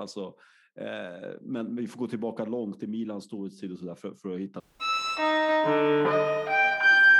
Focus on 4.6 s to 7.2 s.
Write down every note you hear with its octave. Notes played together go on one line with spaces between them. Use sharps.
E6
D#4
D3
D#5
G5
G6